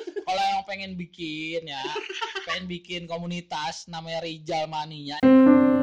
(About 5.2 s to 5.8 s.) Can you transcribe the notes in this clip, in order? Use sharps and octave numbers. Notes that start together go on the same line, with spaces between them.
C4
D4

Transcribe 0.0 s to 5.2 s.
kalau yang pengen bikin ya pengen bikin komunitas namanya Rizal Mania